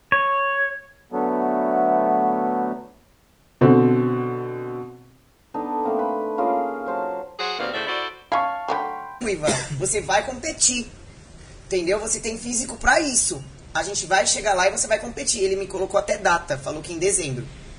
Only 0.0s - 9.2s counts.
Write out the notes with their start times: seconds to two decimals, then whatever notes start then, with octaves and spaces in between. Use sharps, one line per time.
0.12 C#5
1.12 D3 F#3 A3 B3
3.61 B2 D3 C4
5.54 B3 D4 D#4 A4
5.84 A3 A#3 C4
5.99 B4 B5
6.38 A#3 C#4 F4 G#4
6.86 F#3 C5 A5
7.39 F#3 G#4 C5 F#5
7.59 D#2 B2 G3 A#3 C4 F5
7.73 A2 C#3 F#4 C5 D5 E5
7.87 E4 F#4 A4 C5 D5
8.32 C#4 E4 F5 A5 C#6 G#6
8.68 D3 F#3 A3 G5 B5 C6